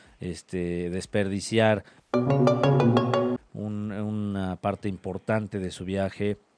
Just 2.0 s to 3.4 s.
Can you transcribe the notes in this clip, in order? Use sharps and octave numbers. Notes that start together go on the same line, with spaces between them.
B2 D5
C#3 C#5
B2
D5
C#3 C#5
B2
A#2 B4
B2 C#5
C#5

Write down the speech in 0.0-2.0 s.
este, desperdiciar